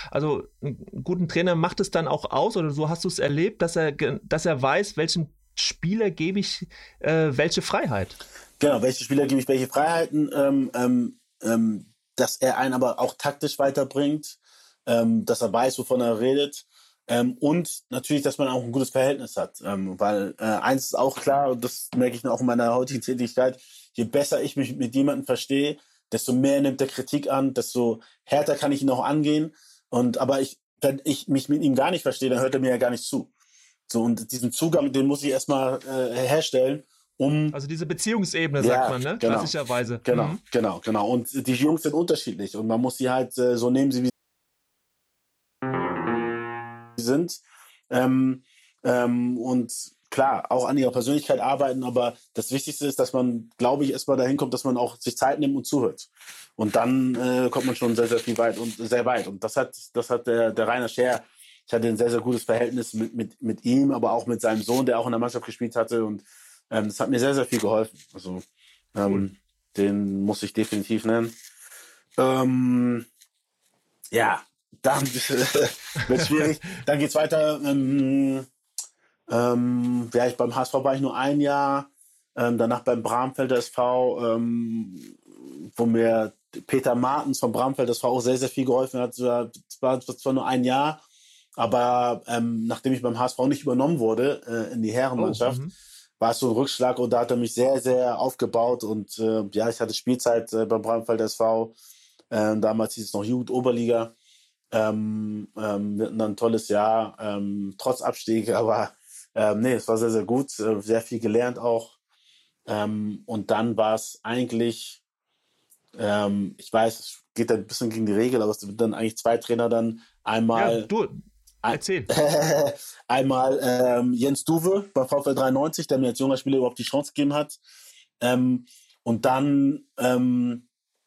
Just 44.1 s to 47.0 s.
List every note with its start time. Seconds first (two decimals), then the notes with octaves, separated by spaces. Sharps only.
45.62 C3
45.73 F2
45.85 F#2
45.96 E2
46.07 A#2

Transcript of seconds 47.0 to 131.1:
sie sind. Ähm, ähm, und klar, auch an ihrer Persönlichkeit arbeiten, aber das Wichtigste ist, dass man, glaube ich, erstmal dahin kommt, dass man auch sich Zeit nimmt und zuhört. Und dann äh, kommt man schon sehr, sehr viel weit und sehr weit. Und das hat, das hat der, der Rainer Scher, ich hatte ein sehr, sehr gutes Verhältnis mit, mit, mit ihm, aber auch mit seinem Sohn, der auch in der Mannschaft gespielt hatte. Und ähm, das hat mir sehr, sehr viel geholfen. Also ähm, den muss ich definitiv nennen. Ähm, ja, dann wird schwierig. Dann geht's weiter. Ähm, ähm, ja, ich beim HSV war ich nur ein Jahr, ähm, danach beim Bramfelder SV, ähm, wo mir Peter Martens vom Bramfelder SV auch sehr, sehr viel geholfen hat. Es war, war zwar nur ein Jahr, aber ähm, nachdem ich beim HSV nicht übernommen wurde äh, in die Herrenmannschaft, oh, war es so ein Rückschlag und da hat er mich sehr, sehr aufgebaut und äh, ja, ich hatte Spielzeit äh, beim Bramfelder SV. Äh, damals hieß es noch Jugend Oberliga. Ähm, ähm, wir hatten dann ein tolles Jahr, ähm, trotz Abstieg, aber ähm, nee, es war sehr, sehr gut, äh, sehr viel gelernt auch. Ähm, und dann war es eigentlich, ähm, ich weiß, es geht ein bisschen gegen die Regel, aber es sind dann eigentlich zwei Trainer dann. Einmal. Ja, du, erzähl. einmal ähm, Jens Duwe bei VfL 93, der mir als junger Spieler überhaupt die Chance gegeben hat. Ähm, und dann ähm,